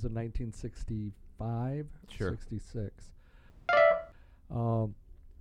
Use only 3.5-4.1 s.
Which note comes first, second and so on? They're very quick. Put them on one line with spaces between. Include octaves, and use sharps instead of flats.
F5 D5 E5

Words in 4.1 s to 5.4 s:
Um,